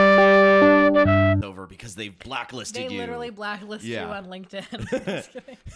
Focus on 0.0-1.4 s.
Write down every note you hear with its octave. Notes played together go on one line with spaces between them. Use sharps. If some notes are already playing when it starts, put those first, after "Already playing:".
Already playing: G3 D5
G4
D4
D5
G2 E5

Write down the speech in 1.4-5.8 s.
over because they've blacklisted you. they you. literally blacklist you on linkedin Just kidding.